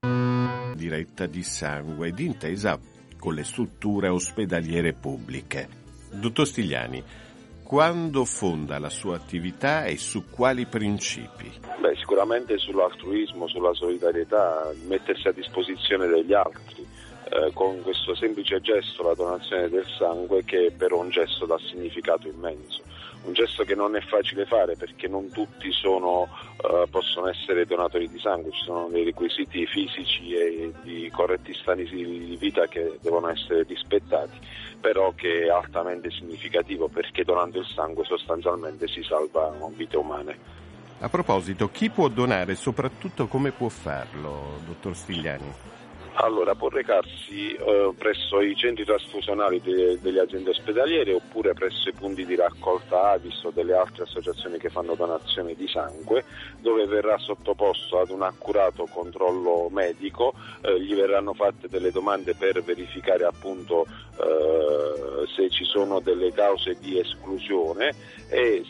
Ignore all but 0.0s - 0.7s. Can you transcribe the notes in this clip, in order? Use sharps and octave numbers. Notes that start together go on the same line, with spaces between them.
B2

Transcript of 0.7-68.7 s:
diretta di sangue d'intesa con le strutture ospedaliere pubbliche. Dottor Stigliani, quando fonda la sua attività e su quali principi? Beh, sicuramente sull'altruismo, sulla solidarietà, mettersi a disposizione degli altri. Eh, con questo semplice gesto, la donazione del sangue, che è però un gesto dal significato immenso. Un gesto che non è facile fare perché non tutti sono, eh, possono essere donatori di sangue, ci sono dei requisiti fisici e di corretti stati di vita che devono essere rispettati, però che è altamente significativo perché donando il sangue sostanzialmente si salvano vite umane. A proposito, chi può donare e soprattutto come può farlo, dottor Stigliani? Allora, può recarsi eh, presso i centri trasfusionali de- delle aziende ospedaliere oppure presso i punti di raccolta Avis o delle altre associazioni che fanno donazione di sangue, dove verrà sottoposto ad un accurato controllo medico, eh, gli verranno fatte delle domande per verificare appunto eh, se ci sono delle cause di esclusione e